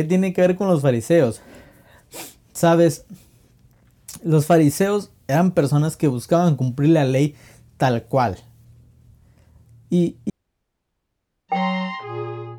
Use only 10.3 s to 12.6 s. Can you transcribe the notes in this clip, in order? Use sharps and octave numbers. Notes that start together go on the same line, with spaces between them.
F#3 G5 A#5 C6
A#2 G#4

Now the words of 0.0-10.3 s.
tiene que ver con los fariseos? Sabes, los fariseos eran personas que buscaban cumplir la ley tal cual. Y,